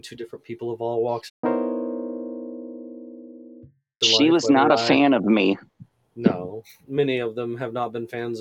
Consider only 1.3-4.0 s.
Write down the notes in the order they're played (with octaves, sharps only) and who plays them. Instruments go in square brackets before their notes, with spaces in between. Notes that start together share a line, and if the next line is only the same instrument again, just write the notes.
[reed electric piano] B3 D#4 E4 A#4 C5 C#5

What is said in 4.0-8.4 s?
of life. she was not a fan of me. No, many of them have not been fans